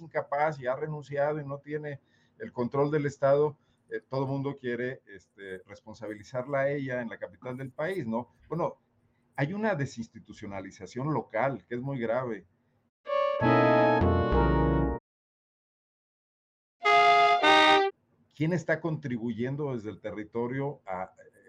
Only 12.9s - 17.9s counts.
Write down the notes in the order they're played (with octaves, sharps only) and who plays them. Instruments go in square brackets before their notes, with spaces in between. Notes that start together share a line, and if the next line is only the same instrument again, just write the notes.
[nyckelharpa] C#5 D5
[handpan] B2 A#3 C#4 [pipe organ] D#4 A4 G#5 [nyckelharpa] E4 D#5
[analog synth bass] F2 [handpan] G3 F4 A4 [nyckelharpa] F#4
[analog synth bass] B1 [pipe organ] C#3 E3 [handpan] G#4 A#4
[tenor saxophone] G#4 [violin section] F5
[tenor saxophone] D#4 [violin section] G4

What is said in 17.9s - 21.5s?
¿Quién está contribuyendo desde el territorio a